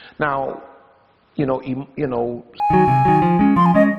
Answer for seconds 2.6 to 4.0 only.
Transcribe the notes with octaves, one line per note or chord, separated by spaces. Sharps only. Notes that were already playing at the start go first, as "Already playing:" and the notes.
Already playing: G#5
D#3 F#3
C3
D#3 F#3
F3
G#3 C#4
F3 C6
G#5
G#3 C#4 D#5